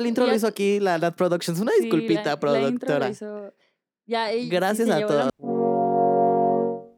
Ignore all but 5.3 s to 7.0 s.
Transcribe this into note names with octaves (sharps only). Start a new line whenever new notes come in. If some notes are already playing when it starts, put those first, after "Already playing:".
C#3 F#3 A#3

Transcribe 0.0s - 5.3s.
el intro lo hizo aquí la Nat Productions. Una sí, disculpita, la- la intro lo productora. hizo- Ya, Gracias se a llevó la todos.